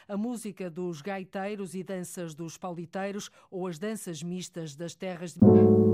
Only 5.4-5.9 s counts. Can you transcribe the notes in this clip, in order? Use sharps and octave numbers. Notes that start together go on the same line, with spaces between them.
G#2 F#3 A3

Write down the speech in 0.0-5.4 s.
a música dos gaiteiros e danças dos pauliteiros ou as danças mistas das terras de